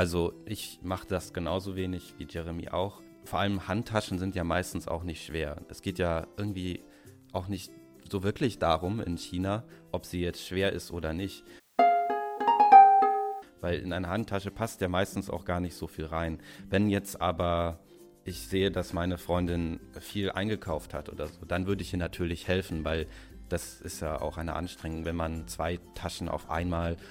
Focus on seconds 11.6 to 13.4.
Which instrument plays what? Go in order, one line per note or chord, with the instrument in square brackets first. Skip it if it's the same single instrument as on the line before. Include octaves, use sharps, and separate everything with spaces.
[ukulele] G#4 F5
G#4
G#4
A#5
G#5
G#4 G5
G#4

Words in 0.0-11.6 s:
Also ich mache das genauso wenig wie Jeremy auch vor allem Handtaschen sind ja meistens auch nicht schwer. Es geht ja irgendwie auch nicht so wirklich darum in China, ob sie jetzt schwer ist oder nicht,